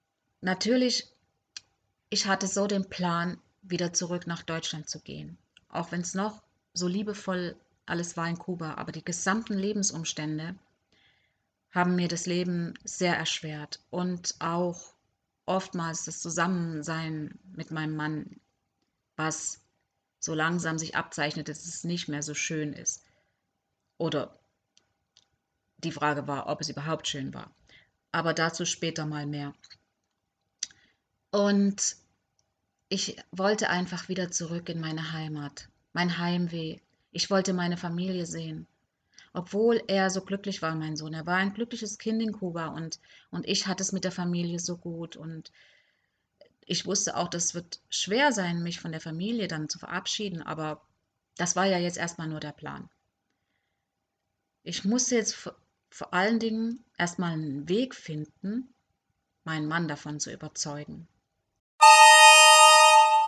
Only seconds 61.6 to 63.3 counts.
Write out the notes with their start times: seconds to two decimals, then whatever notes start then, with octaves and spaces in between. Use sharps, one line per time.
61.83 D#5 A5 A#5 D#6